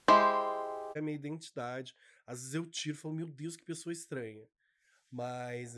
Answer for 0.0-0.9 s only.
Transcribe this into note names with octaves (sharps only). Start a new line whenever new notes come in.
G#3 E4 G4 C5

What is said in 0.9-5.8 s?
é a minha identidade. Às vezes eu tiro e falo, meu Deus, que pessoa estranha. Mas